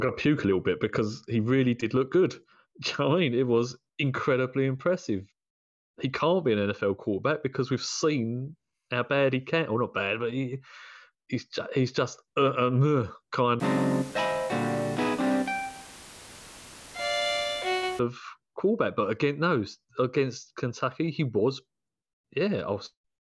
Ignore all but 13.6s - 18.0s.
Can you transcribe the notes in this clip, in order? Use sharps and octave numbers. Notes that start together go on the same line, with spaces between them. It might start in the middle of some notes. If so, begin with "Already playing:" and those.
C#3 F#3 G#3 C4 D4 D#4
C5 D#5 E5 G#5 A5 B5
A#2 D3 G3 F#4
B3 D#4 E4 G#4 B4
G3 C4 D4
G5
D5 F5
F#4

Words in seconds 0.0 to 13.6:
gonna puke a little bit because he really did look good. I mean? It was incredibly impressive. He can't be an NFL quarterback because we've seen how bad he can. Well, not bad, but he, he's just, he's just a, kind